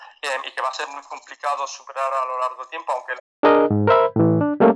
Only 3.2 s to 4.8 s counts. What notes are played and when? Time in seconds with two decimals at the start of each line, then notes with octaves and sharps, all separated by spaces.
3.43 D4 G#4 A#4 D#5
3.71 G#2
3.87 A#4 C5 E5 B5
4.16 A2 E3
4.41 D4
4.60 G3 A3 A#3 C#4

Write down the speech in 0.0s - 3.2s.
em, y que va a ser muy complicado superar a lo largo del tiempo, aunque